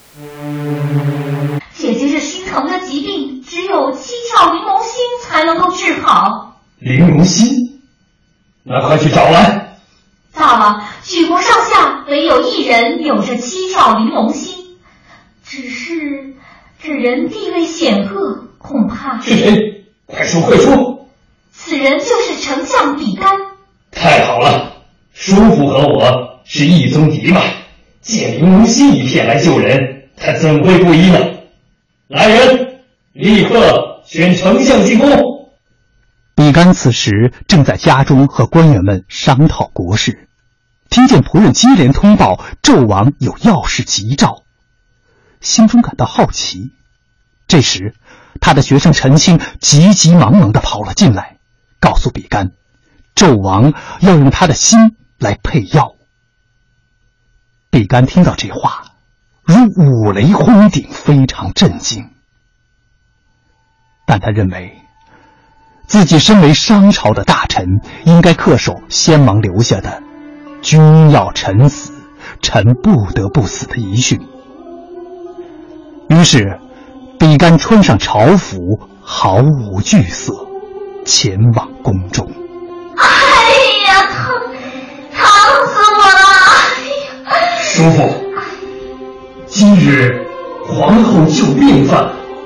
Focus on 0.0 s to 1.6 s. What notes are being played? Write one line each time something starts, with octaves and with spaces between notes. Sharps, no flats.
D3
C#3
C#3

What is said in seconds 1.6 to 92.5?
姐姐这心疼的疾病，只有七窍玲珑心才能够治好。玲珑心，那快去找来。大王，举国上下唯有一人有着七窍玲珑心，只是这人地位显赫，是谁？快说快说！此人就是丞相比干。太好了，叔父和我是一宗嫡脉，借玲珑心一片来救人，他怎会不依呢？来人，立刻选丞相进宫。比干此时正在家中和官员们商讨国事，听见仆人接连通报纣王有要事急召，心中感到好奇。这时，他的学生陈清急急忙忙的跑了进来，告诉比干，纣王要用他的心来配药。比干听到这话。如五雷轰顶，非常震惊。但他认为，自己身为商朝的大臣，应该恪守先王留下的“君要臣死，臣不得不死”的遗训。于是，比干穿上朝服，毫无惧色，前往宫中。哎呀，疼，疼死我了！哎呀，叔父。今日皇后旧病犯，